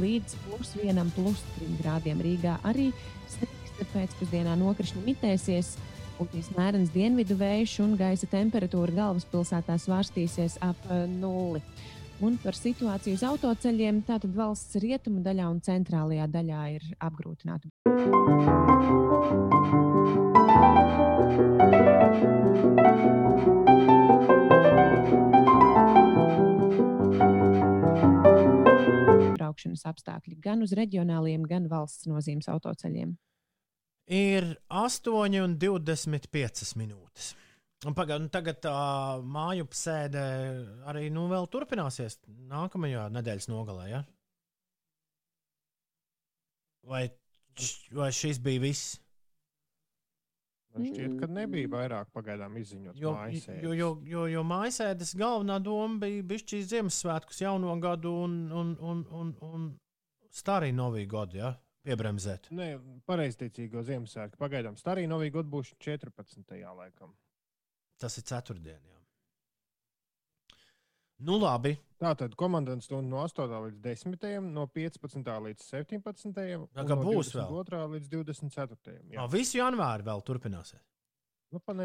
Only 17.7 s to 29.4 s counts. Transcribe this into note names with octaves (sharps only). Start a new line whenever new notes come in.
B3
G3
C6
D3
E2
C4 C6
C3
D4
G2
D3 C6
D3
G3
G3
A3 B5
A5
E2
G5
D4 G5
D4
B2
B2
G2 F#5
E5
B3
D5
A3 E5
B2
G3
B2
E5
A3 F#5
B2
C2
F#3
C3 G5
C3 A5
B3 G5
F#3 C5
E3 C5
D5
C2
F#5
B2
B2
C3 G5
C6
C2
B5
A3 A5
F#3 G5
E3
G3
G3
B3
G2
G2 F#5
G2
G2
E3
F#2
G3 D5
C3
B3 C5
B2
G2 A4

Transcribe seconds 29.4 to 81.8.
braukšanas apstākļi gan uz reģionāliem, gan valsts nozīmes autoceļiem. Ir 8,25 minūtes. Un Pagaid, nu tagad tā māju sēde arī nu, vēl turpināsies nākamajā nedēļas nogalē. Ja? Vai, vai šis bija viss? Man šķiet, ka nebija vairāk pagaidām izziņots Jo, jo, jo, jo, jo mājasēdes galvenā doma bija bijusi Ziemassvētkus, jauno gadu un, un, un, un, un starī novī gadu, ja? piebremzēt. Nē, pareizticīgo Ziemassvētku. Pagaidām starī novī gadu būs 14. laikam. Tas ir ceturtdien. Jā. Nu, labi. Tātad komandants stundu no 8 līdz 10, no 15 līdz 17, Tā un kā no būs vēl. 22 līdz 24. Jā, No, visu janvāri vēl turpināsies. nu,